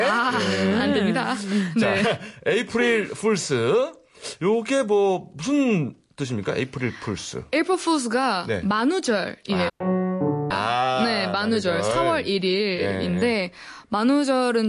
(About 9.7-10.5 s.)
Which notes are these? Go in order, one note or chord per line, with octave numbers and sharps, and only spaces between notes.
F#3
D3